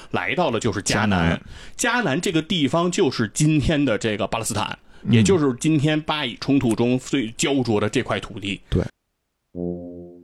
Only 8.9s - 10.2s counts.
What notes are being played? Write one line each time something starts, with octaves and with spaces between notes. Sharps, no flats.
F2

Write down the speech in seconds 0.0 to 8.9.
来到了就是迦南，迦南这个地方就是今天的这个巴勒斯坦。也就是今天巴以冲突中最焦灼的这块土地，对。